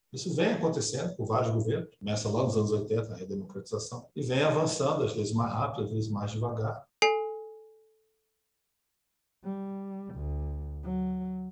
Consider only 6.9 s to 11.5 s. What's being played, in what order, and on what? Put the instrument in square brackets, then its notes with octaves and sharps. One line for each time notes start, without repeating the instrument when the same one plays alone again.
[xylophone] A4 G#5 C7
[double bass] G3
D2
F#3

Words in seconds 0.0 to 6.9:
Isso vem acontecendo por vários governos, começa lá nos anos 80, a redemocratização, e vem avançando, às vezes mais rápido, às vezes mais devagar.